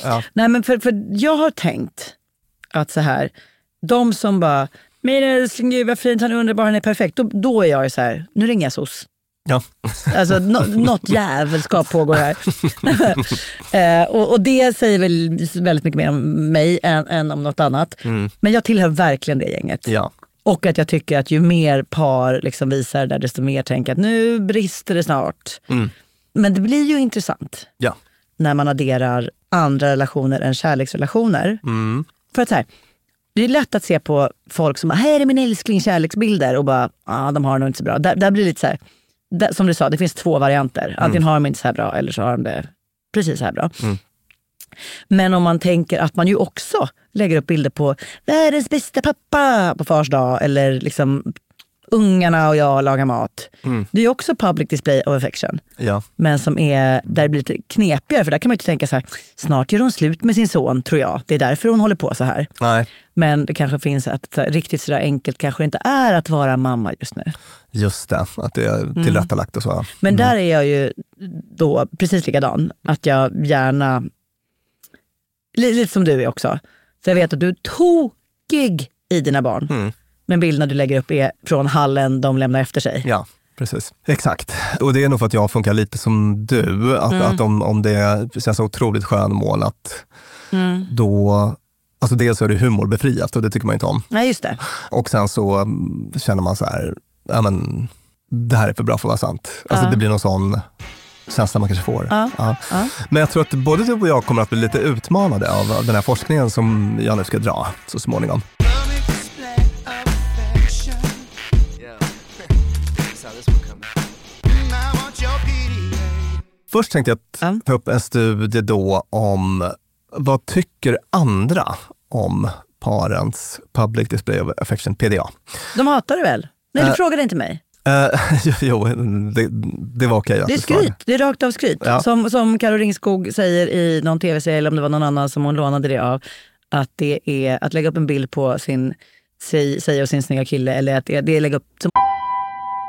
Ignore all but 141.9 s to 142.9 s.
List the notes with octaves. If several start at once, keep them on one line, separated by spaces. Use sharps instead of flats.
G5 B5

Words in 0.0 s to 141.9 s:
Ja. Nej, men för, för jag har tänkt att så här, de som bara, min älskling, gud vad fint, han är underbar, han är perfekt. Då, då är jag så här, nu ringer jag SOS. Ja. Alltså nå, något jävelskap pågår här. eh, och, och det säger väl väldigt mycket mer om mig än, än om något annat. Men jag tillhör verkligen det gänget. Mm. ja. Och att jag tycker att ju mer par liksom visar det, desto mer tänker att nu brister det snart. Mm. Men det blir ju intressant Ja. när man adderar andra relationer än kärleksrelationer. Mm. För att så här, det är lätt att se på folk som bara, här är min älskling kärleksbilder och bara, ah, de har det nog inte så bra. Där, där blir det lite så här, där, som du sa, det finns två varianter. Antingen har de inte så här bra eller så har de det precis så här bra. Men om man tänker att man ju också lägger upp bilder på världens bästa pappa på fars dag eller liksom ungarna och jag lagar mat. Det är också public display of affection. Ja. Men som är, där det blir lite knepigare, för där kan man ju inte tänka så här, snart gör hon slut med sin son tror jag. Det är därför hon håller på så här. Nej, Men det kanske finns att så här, riktigt sådär enkelt kanske det inte är att vara mamma just nu. just det. Att det är tillrättalagt och så. Men där är jag ju då precis likadan. Att jag gärna, lite som du är också. Så jag vet att du är tokig i dina barn. Men bilderna du lägger upp är från hallen de lämnar efter sig. Ja, precis. Exakt. Och det är nog för att jag funkar lite som du. Att, att om, om det känns otroligt skönmålat, då... Alltså dels är det humorbefriat och det tycker man inte om. Nej, just det. Och sen så mm, känner man så här, ja men det här är för bra för att vara sant. Alltså Ja. det blir någon sån känsla man kanske får. Ja, Ja. ja. Men jag tror att både du och jag kommer att bli lite utmanade av den här forskningen som jag nu ska dra så småningom. Först tänkte jag Ja. ta upp en studie då om vad tycker andra om parens public display of affection, PDA. De hatar det väl? Nej, du Äh, frågade inte mig. Eh, jo, det, det var okej. att Det är skryt. Det är rakt av skryt. Ja. Som, som Karo Ringskog säger i någon tv-serie, eller om det var någon annan som hon lånade det av, att det är att lägga upp en bild på sin sig, sig och sin snygga kille, eller att det är, det är lägga upp, som